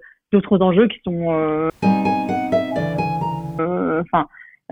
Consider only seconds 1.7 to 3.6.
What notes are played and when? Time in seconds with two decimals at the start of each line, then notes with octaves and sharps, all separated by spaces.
1.82 B2 G3 C4 D#4 G#5
2.05 G#5
2.29 F#5
2.52 E5
2.76 D2 C#3 E3 D5
2.98 G#5
3.21 A#5